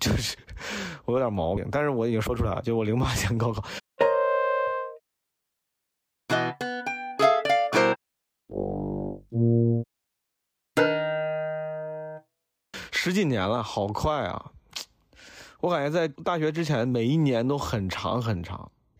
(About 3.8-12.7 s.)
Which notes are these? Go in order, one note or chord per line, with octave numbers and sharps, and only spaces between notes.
A#4 C5 C#5 D#5 A#5
B2 E3 B3 D#5
B3
G5
G#4 A4 E5 F5
D5 F5
B2 G3 E4 A#4 C5
G1
A#2
D#3 D4 A#4 B4